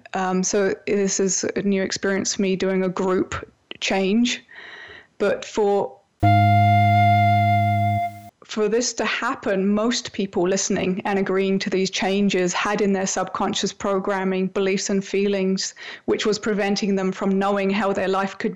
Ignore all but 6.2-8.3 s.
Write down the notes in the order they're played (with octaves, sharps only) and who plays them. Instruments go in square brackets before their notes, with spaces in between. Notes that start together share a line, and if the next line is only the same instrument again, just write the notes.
[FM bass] G#2 [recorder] F5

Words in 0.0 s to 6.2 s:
Um, so this is a new experience for me doing a group change. But for